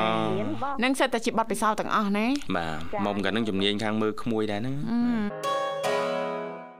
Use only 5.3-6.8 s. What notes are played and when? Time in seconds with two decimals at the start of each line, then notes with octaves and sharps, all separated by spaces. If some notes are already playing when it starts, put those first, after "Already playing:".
Already playing: D#3 G#3 C4
5.44 C#5
5.84 F3 G#3 B3 E4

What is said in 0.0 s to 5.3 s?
មានបងនឹងសិតតែជាប័ណ្ណពិសោធន៍ទាំងអស់ណាបាទចា៎មុំកាលហ្នឹងជំនាញខាងមើលក្មួយដែរហ្នឹងអឺ